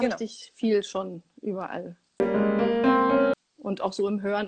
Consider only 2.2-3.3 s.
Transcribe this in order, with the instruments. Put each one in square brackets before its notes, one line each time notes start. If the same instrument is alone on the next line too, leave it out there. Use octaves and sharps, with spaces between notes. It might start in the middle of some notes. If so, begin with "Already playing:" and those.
Already playing: [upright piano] G3 A#3 C#4
G#3
A#3
C4
C#4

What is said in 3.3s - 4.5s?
Und auch so im Hören.